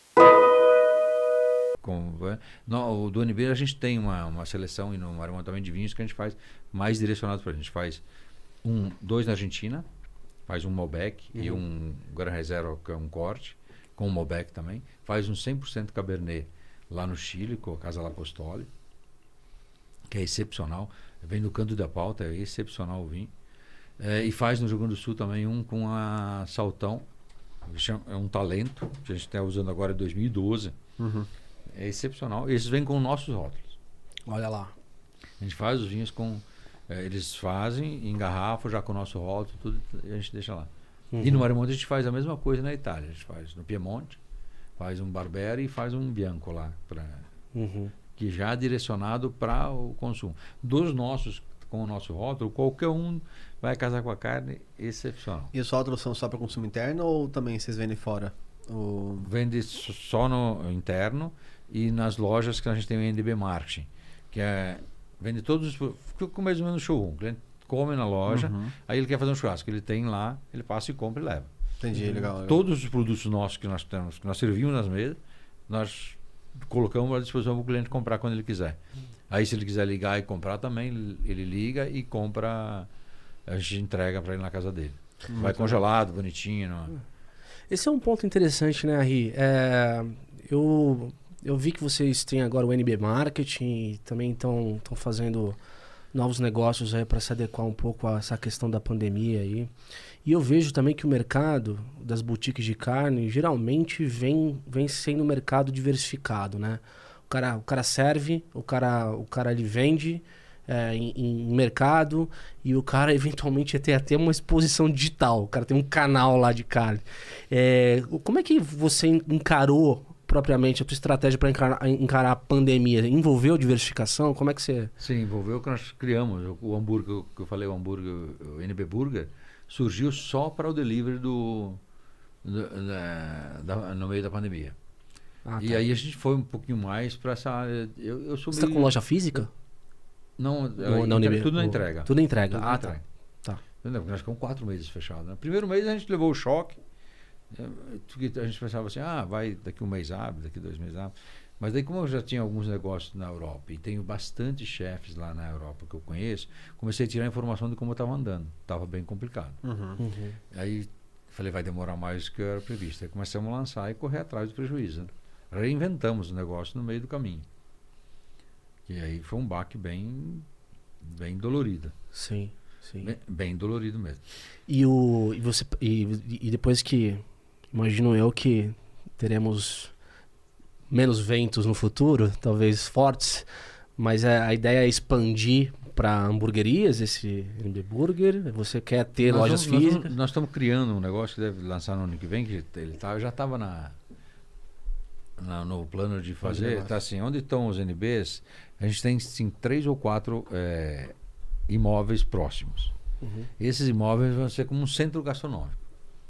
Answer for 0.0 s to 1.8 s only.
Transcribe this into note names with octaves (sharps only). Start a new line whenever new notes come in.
B4 D#5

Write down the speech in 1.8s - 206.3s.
Com, é. no, o do NB a gente tem uma, uma seleção e Marimão também de vinhos que a gente faz mais direcionados para a gente. faz um, dois na Argentina, faz um Malbec e um Gran Reserva, que é um corte, com um Malbec também. Faz um 100% Cabernet lá no Chile, com a Casa La Postole, que é excepcional. Vem do canto da pauta, é excepcional o vinho. É, e faz no Rio Grande do Sul também um com a Saltão, é um talento, que a gente está usando agora em 2012. Uhum. É excepcional. Esses vêm com nossos rótulos. Olha lá. A gente faz os vinhos com. eh, eles fazem em garrafa, já com o nosso rótulo, tudo, e a gente deixa lá. E no Marimonte a gente faz a mesma coisa na Itália. A gente faz no Piemonte, faz um Barbera e faz um Bianco lá. Pra, Uhum. que já é direcionado para o consumo. Dos nossos, com o nosso rótulo, qualquer um vai casar com a carne excepcional. E os rótulos são só para consumo interno ou também vocês vendem fora? O... Vende só no interno e nas lojas que a gente tem o NDB Marketing, que é vende todos os fica com mais ou menos showroom. O cliente come na loja, Uhum. aí ele quer fazer um churrasco, ele tem lá, ele passa e compra e leva. Entendi, legal. legal. Todos os produtos nossos que nós temos, que nós servimos nas mesas, nós colocamos à disposição para o cliente comprar quando ele quiser. Aí se ele quiser ligar e comprar também, ele liga e compra, a gente entrega para ele na casa dele. Vai congelado, bonitinho. não- Esse é um ponto interessante, né, Ari? É, eu, eu vi que vocês têm agora o NB Marketing e também estão fazendo novos negócios aí para se adequar um pouco a essa questão da pandemia aí. E eu vejo também que o mercado das boutiques de carne geralmente vem, vem sendo um mercado diversificado, né? O cara, o cara serve, o cara, o cara ele vende é, em, em mercado e o cara eventualmente tem até uma exposição digital. O cara tem um canal lá de carne. É, como é que você encarou propriamente a tua estratégia para encarar, encarar a pandemia? Envolveu diversificação? Como é que você... Sim, envolveu que nós criamos. O, o hambúrguer, que eu falei, o hambúrguer, o NB Burger, surgiu só para o delivery do, do- da- da- no meio da pandemia. Ah, E tá. aí a gente foi um pouquinho mais para essa área. Eu, eu sou Você está com loja física? Não, No- na tudo na entrega. Tudo na entrega. Tudo ah, na tá. entrega. Tá. Porque nós ficamos quatro meses fechados. No primeiro mês a gente levou o choque. eh, A gente pensava assim, ah, vai daqui um mês abre, daqui dois meses abre. Mas daí como eu já tinha alguns negócios na Europa e tenho bastante chefes lá na Europa que eu conheço, comecei a tirar informação de como estava andando. Estava bem complicado. Uhum. Uhum. Aí falei, vai demorar mais do que era previsto. Aí começamos a lançar e correr atrás do prejuízo. né? Reinventamos o negócio no meio do caminho. E aí foi um baque bem, bem dolorido. Sim, sim. Bem, bem dolorido mesmo. E, o, e, você, e, e depois que, imagino eu que teremos menos ventos no futuro, talvez fortes, mas a, a ideia é expandir para hamburguerias esse NB Burger. Você quer ter Nós lojas nós físicas? Nós estamos criando um negócio que deve lançar no ano que vem, que ele tá, já estava na, na- no plano de fazer. Tá assim, onde estão os NBs, a gente tem sim, três ou quatro eh, imóveis próximos. Uhum. Esses imóveis vão ser como um centro gastronômico.